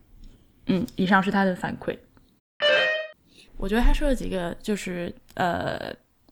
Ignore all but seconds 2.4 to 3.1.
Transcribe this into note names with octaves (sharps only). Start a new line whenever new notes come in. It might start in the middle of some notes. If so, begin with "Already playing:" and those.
D5
C5
D#5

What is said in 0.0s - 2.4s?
嗯，以上是他的反馈。